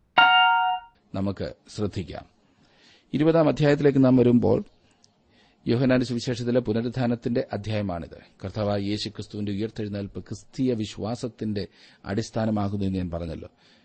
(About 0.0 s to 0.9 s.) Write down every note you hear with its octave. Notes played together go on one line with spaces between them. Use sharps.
F#5 A#5 F6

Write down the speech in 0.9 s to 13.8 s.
നമുക്ക് ശ്രദ്ധിക്കാം. ഇരുപതാം അധ്യായത്തിലേക്ക് നാം വരുമ്പോൾ യോഹനാന്റെ സുവിശേഷത്തിലെ പുനരുദ്ധാനത്തിന്റെ അധ്യായമാണിത്. കർത്താവായ യേശു ക്രിസ്തുവിന്റെ ഉയർത്തെഴുന്നേൽപ്പ് ക്രിസ്തീയ വിശ്വാസത്തിന്റെ അടിസ്ഥാനമാകുന്നു എന്ന് ഞാൻ പറഞ്ഞല്ലോ.